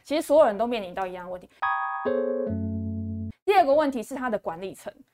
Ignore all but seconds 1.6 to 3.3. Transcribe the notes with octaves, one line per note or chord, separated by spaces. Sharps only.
G5 A#5 B5 C#6 D#6 G#6
B3 G#4 A4 C5 C#5
F#2 A3